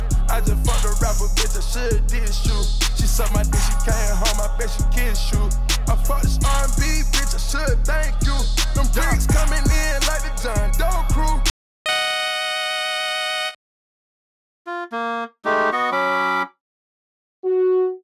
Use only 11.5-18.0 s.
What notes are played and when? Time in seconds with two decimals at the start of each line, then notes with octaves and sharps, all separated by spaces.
11.86 D#5 F#5
14.67 F4
14.92 A#3
15.45 G#3 A3 D#4 G4
15.72 B3 F#4 D#5 C#6
15.92 F#3 C#4 B5 D6
17.45 F#4